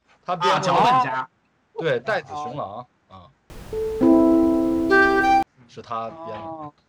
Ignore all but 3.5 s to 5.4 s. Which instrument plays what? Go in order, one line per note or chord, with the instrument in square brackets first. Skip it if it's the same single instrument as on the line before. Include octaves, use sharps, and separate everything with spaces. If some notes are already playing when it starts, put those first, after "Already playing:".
[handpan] A4
C4 E4
[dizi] G4
G5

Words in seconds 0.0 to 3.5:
他编啊，脚本家，对带子雄狼啊，